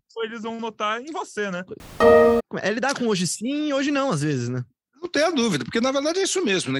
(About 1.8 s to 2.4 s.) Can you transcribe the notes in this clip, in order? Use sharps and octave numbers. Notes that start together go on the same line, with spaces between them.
A#3 D#5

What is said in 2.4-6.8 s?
É lidar com hoje sim, hoje não, às vezes, né? Não tenha dúvida, porque na verdade é isso mesmo, né?